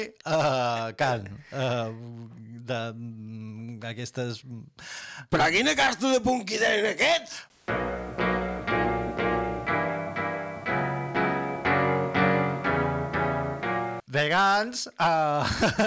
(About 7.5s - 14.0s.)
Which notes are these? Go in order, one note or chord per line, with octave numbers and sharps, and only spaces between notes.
B1 B2 F#3 A#3
B1 B2 F#3 A#3
B1 A#2 A#3
B1 A#2 A#3
G2 E3 A#3 E4
G2 E3 A#3 E4
C#2 C#3 F#3 B3 E4
C#2 C#3 F#3 B3 E4
F#2 C#3 F#3 A#3 D4
F#2 C#3 F#3 A#3 D4
E2 C#3 E3 G3 C#4
E2 C#3 E3 G3 C#4
A#2 F#3 A#3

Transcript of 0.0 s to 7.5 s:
uh, carn. Uh, de, mm, aquestes... Però quina casta de punky tenen aquests?